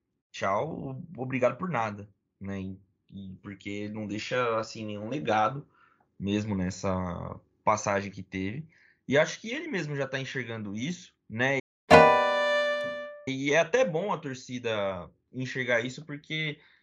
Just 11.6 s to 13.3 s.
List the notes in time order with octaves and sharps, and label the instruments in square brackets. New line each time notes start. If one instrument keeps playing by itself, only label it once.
[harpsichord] A#3 C#4 A#4 [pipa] B3 G4 B4 [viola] D5 [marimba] D#5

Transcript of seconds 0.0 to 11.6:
tchau, obrigado por nada, né? E, e porque não deixa assim nenhum legado mesmo nessa passagem que teve. E acho que ele mesmo já tá enxergando isso, né?